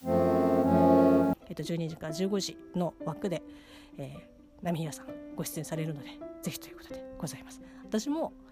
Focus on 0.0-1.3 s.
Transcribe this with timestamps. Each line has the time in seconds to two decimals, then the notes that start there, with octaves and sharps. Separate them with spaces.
0.03 F#2 F3 A3 C4
0.63 F#2 F3 A3 C#4